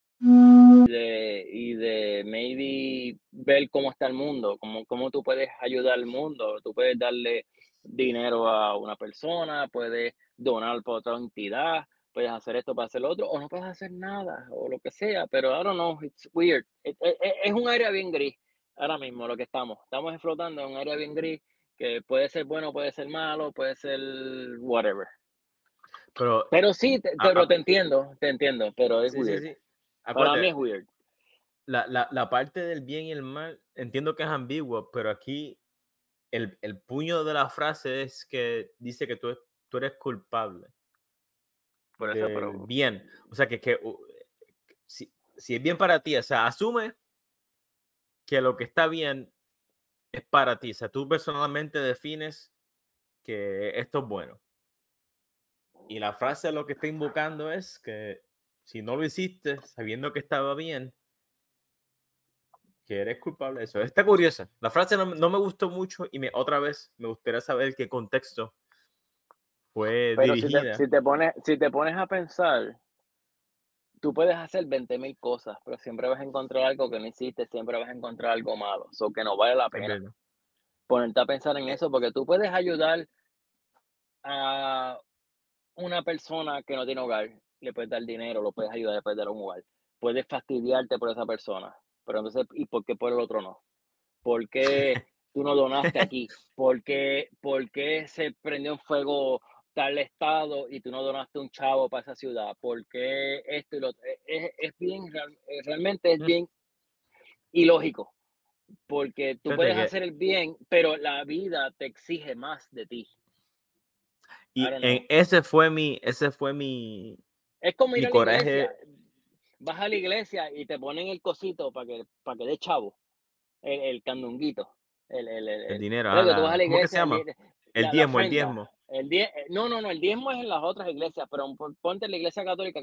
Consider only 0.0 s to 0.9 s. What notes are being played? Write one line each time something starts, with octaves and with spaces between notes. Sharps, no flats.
B3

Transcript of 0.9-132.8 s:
de, y de maybe ver cómo está el mundo, cómo, cómo tú puedes ayudar al mundo, tú puedes darle dinero a una persona, puedes donar para otra entidad, puedes hacer esto para hacer lo otro, o no puedes hacer nada, o lo que sea, pero I don't know, it's weird. Es un área bien gris ahora mismo lo que estamos. Estamos flotando en un área bien gris que puede ser bueno, puede ser malo, puede ser whatever. Pero Pero sí, te, pero te entiendo, te entiendo, pero es sí, weird. sí. Para Acuérdate, mí es weird. la, la, la parte del bien y el mal, entiendo que es ambiguo, pero aquí el, el puño de la frase es que dice que tú, tú eres culpable Por eso, pero bien. O sea, que, que si, si es bien para ti, o sea, asume que lo que está bien es para ti. O sea, tú personalmente defines que esto es bueno. Y la frase lo que está invocando es que si no lo hiciste sabiendo que estaba bien, que eres culpable de eso. Está curiosa. La frase no, no me gustó mucho y me, otra vez me gustaría saber qué contexto fue Pero si dirigida. te, si, te pones, si te pones a pensar, tú puedes hacer 20 mil cosas, pero siempre vas a encontrar algo que no hiciste, siempre vas a encontrar algo malo, o que no vale la pena ponerte a pensar en eso, porque tú puedes ayudar a una persona que no tiene hogar, le puedes dar dinero, lo puedes ayudar, le puedes dar un hogar, puedes fastidiarte por esa persona, pero entonces, ¿y por qué por el otro no? ¿Por qué tú no donaste aquí? ¿Por qué, por qué se prendió en fuego tal estado y tú no donaste un chavo para esa ciudad? ¿Por qué esto y lo otro? Es, es bien, eh, realmente es Mm. bien ilógico, porque tú puedes hacer el bien, pero la vida te exige más de ti. Y en- ese fue mi, ese fue mi, Es como ir Mi a la coraje- iglesia. vas a la iglesia y te ponen el cosito para que, para que dé chavo, el, el candunguito. El, el, el, El dinero. Luego tú vas a la ¿Cómo que se llama? El la- la diezmo, el diezmo. El die- eh, no, no, no, el diezmo es en las otras iglesias, pero pon- ponte en la iglesia católica,